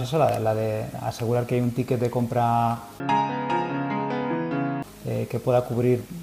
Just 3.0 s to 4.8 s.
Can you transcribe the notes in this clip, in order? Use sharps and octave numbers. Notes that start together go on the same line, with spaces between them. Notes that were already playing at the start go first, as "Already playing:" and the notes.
Already playing: C#3 F3
G#3 G#5 A#5
B3
F3 G#5 A#5
C#3
G#3
B3
E3
C#3